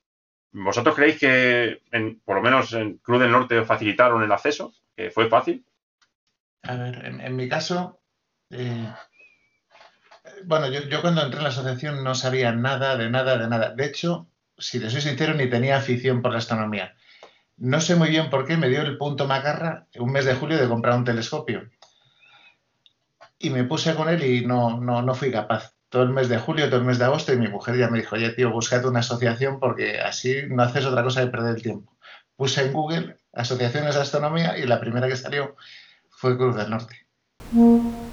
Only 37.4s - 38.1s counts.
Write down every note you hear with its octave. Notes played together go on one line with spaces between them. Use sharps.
A#3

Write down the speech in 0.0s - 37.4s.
¿Vosotros creéis que, por lo menos en Cruz del Norte, facilitaron el acceso? ¿Que fue fácil? A ver, en, mi caso, eh, bueno, yo, cuando entré en la asociación no sabía nada, de nada, de nada. De hecho, si te soy sincero, ni tenía afición por la astronomía. No sé muy bien por qué me dio el punto macarra un mes de julio de comprar un telescopio. Y me puse con él y no, no, no fui capaz todo el mes de julio, todo el mes de agosto, y mi mujer ya me dijo, oye, tío, búscate una asociación porque así no haces otra cosa que perder el tiempo. Puse en Google asociaciones de astronomía y la primera que salió fue Cruz del Norte.